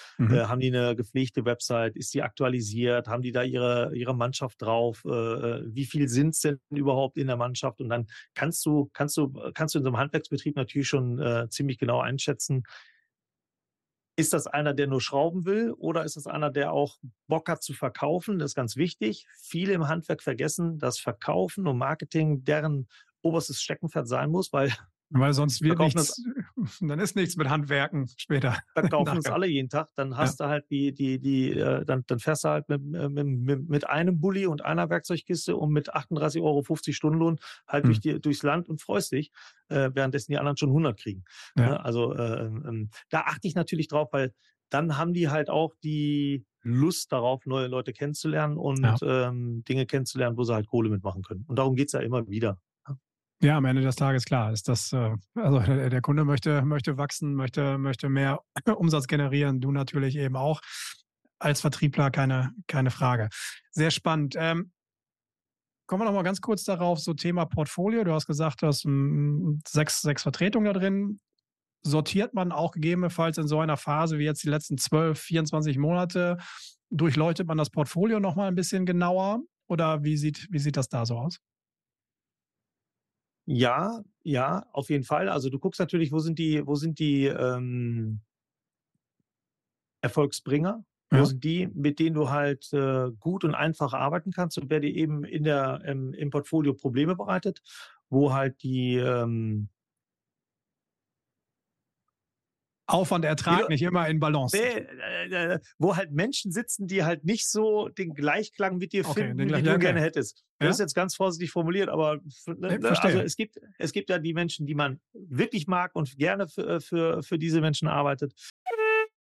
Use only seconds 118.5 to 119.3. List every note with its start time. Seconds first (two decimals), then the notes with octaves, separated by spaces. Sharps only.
118.66 F#5
118.71 A#4
118.77 A4